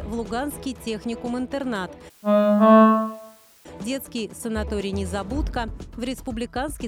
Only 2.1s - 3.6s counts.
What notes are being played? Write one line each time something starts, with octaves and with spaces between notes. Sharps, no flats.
G#3
A3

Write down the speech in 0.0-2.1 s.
в Луганский техникум-интернат,